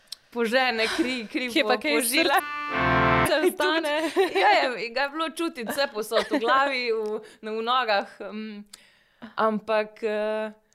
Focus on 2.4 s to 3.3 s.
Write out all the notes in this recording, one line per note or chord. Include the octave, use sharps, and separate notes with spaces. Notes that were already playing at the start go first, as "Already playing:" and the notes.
Already playing: D4
D2 C3 F3 A3 C4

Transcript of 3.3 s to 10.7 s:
srce ostane? ja, je, ga je bilo čutiti vse posod, v glavi, v, v nogah. Um, ampak. Uh,